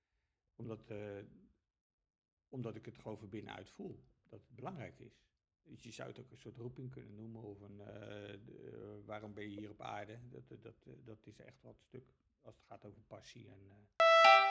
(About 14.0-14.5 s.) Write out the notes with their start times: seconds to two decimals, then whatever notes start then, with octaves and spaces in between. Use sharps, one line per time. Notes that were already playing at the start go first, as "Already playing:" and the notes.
Already playing: E5
14.24 G4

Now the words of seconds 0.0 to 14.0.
Omdat, eh, omdat ik het gewoon van binnenuit voel, dat het belangrijk is. Dus je zou het ook een soort roeping kunnen noemen of een, eh, eh, waarom ben je hier op aarde? Dat, dat, dat, is echt wat stuk als het gaat over passie en